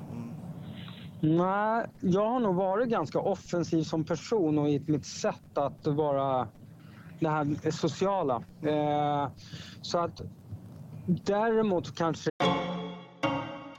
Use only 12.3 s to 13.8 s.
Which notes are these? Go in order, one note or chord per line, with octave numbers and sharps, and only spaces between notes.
F3 C#4 A4 C#6
C#4 D#4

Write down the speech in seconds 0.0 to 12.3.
Mm. Nej, jag har nog varit ganska offensiv som person och i mitt sätt att vara det här sociala. Eh, så att däremot kanske